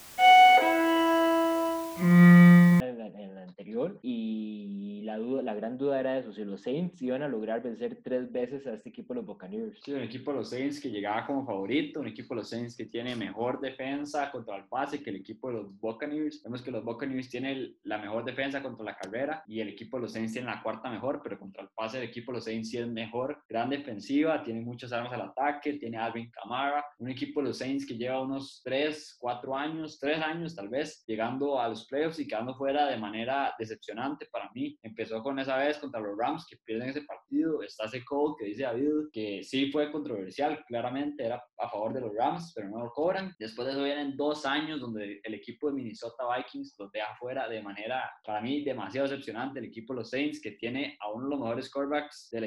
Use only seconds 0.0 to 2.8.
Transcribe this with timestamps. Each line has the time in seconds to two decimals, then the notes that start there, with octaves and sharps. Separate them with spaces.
0.20 F#5
0.62 E4
2.02 F3